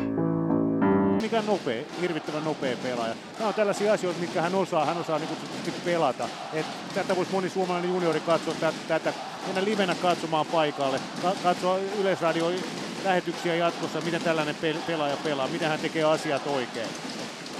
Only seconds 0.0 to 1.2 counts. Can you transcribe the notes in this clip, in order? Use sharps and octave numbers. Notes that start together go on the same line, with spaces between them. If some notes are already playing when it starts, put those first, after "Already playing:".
Already playing: A1
E3
A1
G2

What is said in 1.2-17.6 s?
mikään nopea, hirvittävän nopea pelaaja. Nämä on tällaisia asioita, mitkä hän osaa, hän osaa niin kuin pelata. Et tätä voisi moni suomalainen juniori katsoa tätä, tätä mennä livenä katsomaan paikalle, katsoa Yleisradio lähetyksiä jatkossa, miten tällainen pelaaja pelaa, miten hän tekee asiat oikein.